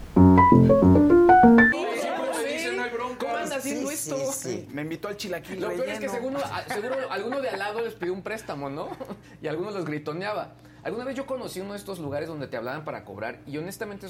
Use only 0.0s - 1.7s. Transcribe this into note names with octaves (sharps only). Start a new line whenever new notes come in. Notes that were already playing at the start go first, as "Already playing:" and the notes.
F#2
B5
F1
C#5
F#2
D4
F4
F#5
A#3
A6